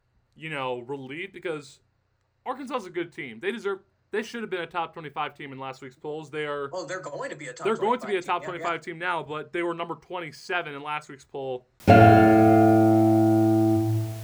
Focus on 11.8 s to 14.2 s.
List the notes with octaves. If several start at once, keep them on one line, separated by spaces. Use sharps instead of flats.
A2 A4 C#5 F5